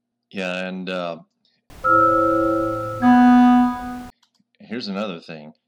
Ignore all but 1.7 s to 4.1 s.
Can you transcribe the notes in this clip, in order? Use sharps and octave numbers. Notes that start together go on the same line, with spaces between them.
A2 C5 E6 F6
B3 B5 D#6 G#6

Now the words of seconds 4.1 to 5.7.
here's another thing.